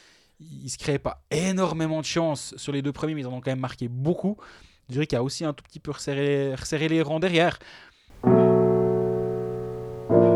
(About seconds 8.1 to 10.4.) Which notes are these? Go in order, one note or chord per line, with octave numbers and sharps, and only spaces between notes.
B2 F#3 A3
A2 F3 A#3 D4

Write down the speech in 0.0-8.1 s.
il se créait pas énormément de chances sur les deux premiers, mais ils en ont quand même marqué beaucoup. Je dirais qu'il a aussi un tout petit peu resserré, resserré les rangs derrière.